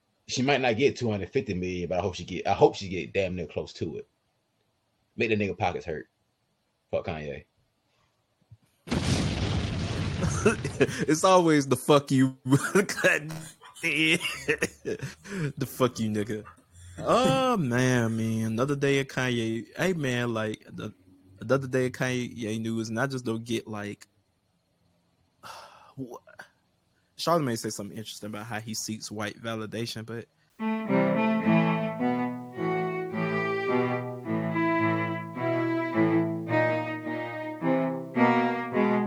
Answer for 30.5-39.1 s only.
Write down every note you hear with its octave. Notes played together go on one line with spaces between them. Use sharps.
A3
C3 E3 G3
A3
A2 E3 A3
B2 B3
A2 E3 F#4
A2 E3 G4
B2
A2 E3
E4
A2 E3
B2 E4
A2 E3
A#2 D#4
A#2 D#4
C3 E3
B2 A#3
B2 G#3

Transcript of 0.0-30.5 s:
She might not get 250 million, but I hope she get I hope she get damn near close to it. Make the nigga pockets hurt. Fuck Kanye. it's always the fuck you the fuck you nigga. Oh man, man. Another day of Kanye. Hey man, like the another day of Kanye news, and I just don't get like Charlamagne said something interesting about how he seeks white validation, but